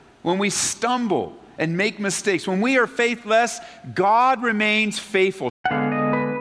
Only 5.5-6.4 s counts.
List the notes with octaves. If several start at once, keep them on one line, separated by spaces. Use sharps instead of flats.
F#5
D3 G#3 B3 F5
D#5
B4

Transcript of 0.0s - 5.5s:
when we stumble, and make mistakes. When we are faithless, God remains faithful.